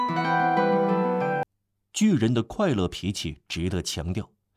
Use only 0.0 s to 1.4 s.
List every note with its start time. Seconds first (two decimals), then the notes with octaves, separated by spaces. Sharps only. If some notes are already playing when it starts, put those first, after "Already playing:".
Already playing: B3 B5
0.08 E3
0.16 F#5
0.24 C4 G5
0.39 C4
0.56 G3 B4
0.72 G3
0.88 F#3 A4
1.04 B3
1.20 D3 G5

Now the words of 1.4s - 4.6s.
：“巨人的快乐脾气值得强调。”